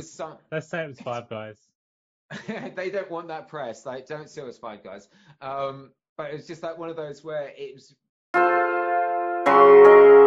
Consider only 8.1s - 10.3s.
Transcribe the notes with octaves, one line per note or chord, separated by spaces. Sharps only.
F4 A4 C5
C#3 F#3 F#4 C6
G#4 A#4 D#5 E5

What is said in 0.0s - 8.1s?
was some, Let's say it was Five Guys. they don't want that press. Like, don't sue us, Five Guys. Um, but it was just like one of those where it was